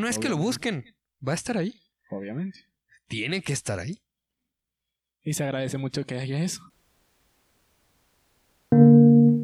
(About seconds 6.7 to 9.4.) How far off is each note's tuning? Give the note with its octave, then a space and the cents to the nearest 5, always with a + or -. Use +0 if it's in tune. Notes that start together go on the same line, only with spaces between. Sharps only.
D3 -20 A#3 +5